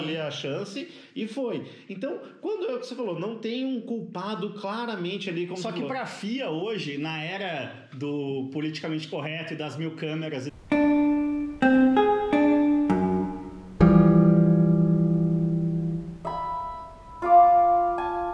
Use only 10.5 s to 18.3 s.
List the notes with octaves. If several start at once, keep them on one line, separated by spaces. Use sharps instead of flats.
D4
C4
G#4
D4
F#2
E3 F3 G3
E5 B5
F4 F5 D6
G#5 A5